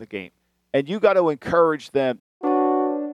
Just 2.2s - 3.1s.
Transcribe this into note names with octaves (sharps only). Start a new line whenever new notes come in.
D4 F#4 B4 C#5 A5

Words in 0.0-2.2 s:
the game, and you got to encourage them.